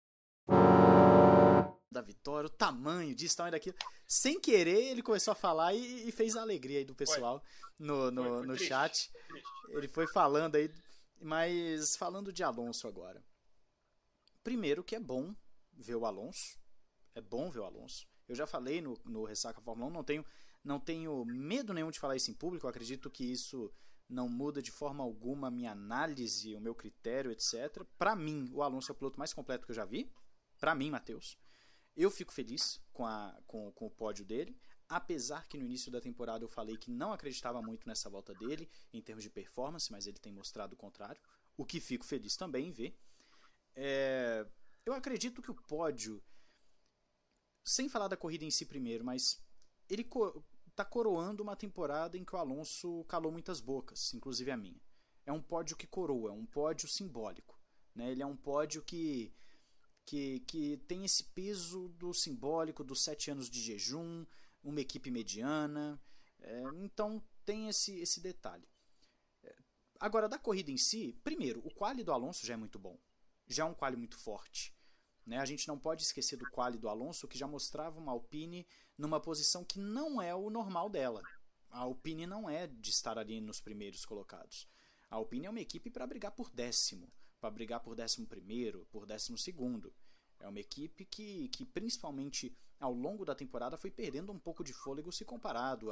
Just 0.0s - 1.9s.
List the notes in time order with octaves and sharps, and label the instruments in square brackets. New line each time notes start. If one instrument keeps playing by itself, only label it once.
[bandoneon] F#2 A#2 D3 F#3 G3